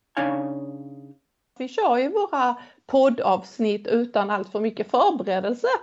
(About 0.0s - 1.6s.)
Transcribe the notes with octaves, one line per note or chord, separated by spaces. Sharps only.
C#3 D4 D#4 C#5 F5 G#5